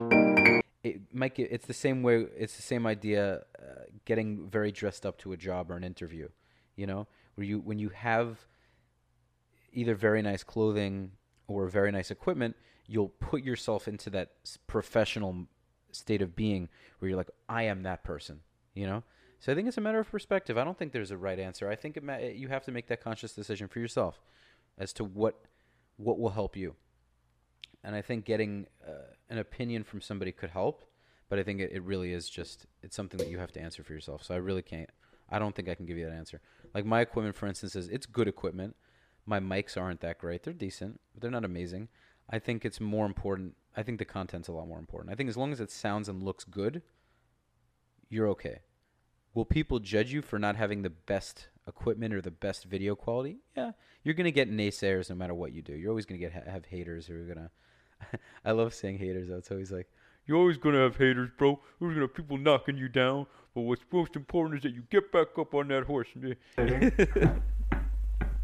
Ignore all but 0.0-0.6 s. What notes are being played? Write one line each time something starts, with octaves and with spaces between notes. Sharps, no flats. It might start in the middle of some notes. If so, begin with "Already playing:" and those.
Already playing: A#2
G3 A#3 D#4 D7
D7
A#2 C#7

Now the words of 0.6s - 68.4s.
it get it's the same way it's the same idea uh, getting very dressed up to a job or an interview You know, where you when you have either very nice clothing or very nice equipment, you'll put yourself into that professional state of being where you're like, I am that person. You know. So I think it's a matter of perspective. I don't think there's a right answer. I think ma- you have to make that conscious decision for yourself as to what what will help you. And I think getting uh, an opinion from somebody could help, but I think it, it really is just it's something that you have to answer for yourself. So I really can't. I don't think I can give you that answer. Like my equipment, for instance, is it's good equipment. My mics aren't that great. They're decent, but they're not amazing. I think it's more important. I think the content's a lot more important. I think as long as it sounds and looks good, you're okay. Will people judge you for not having the best equipment or the best video quality? Yeah, you're gonna get naysayers no matter what you do. You're always gonna get have haters who are gonna. I love saying haters. That's always like, you're always gonna have haters, bro. There's gonna have people knocking you down. But what's most important is that you get back up on that horse.